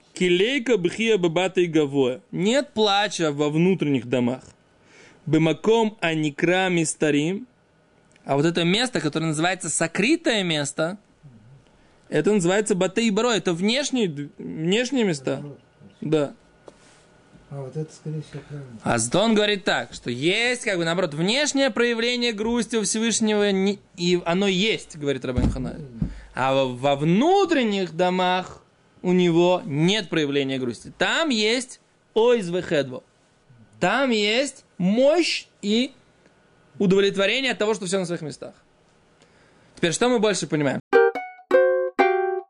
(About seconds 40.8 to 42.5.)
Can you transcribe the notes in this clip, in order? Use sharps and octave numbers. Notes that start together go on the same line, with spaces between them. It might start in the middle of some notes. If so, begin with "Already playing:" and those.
G4 A#4
F#5
F#4 C5
F#4 G4 F5 G5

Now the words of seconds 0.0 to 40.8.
Килейка бхия бабата и гавоя. Нет плача во внутренних домах. Бемаком аникра мистарим. А вот это место, которое называется сокрытое место, это называется бате и баро. Это внешние, внешние места. Да. А вот это, скорее всего, правильно. А зато он говорит так, что есть, как бы, наоборот, внешнее проявление грусти у Всевышнего, не- и оно есть, говорит Рабин Ханаль. А во, во внутренних домах у него нет проявления грусти. Там есть ойзвехедво. Там есть мощь и удовлетворение от того, что все на своих местах. Теперь, что мы больше понимаем?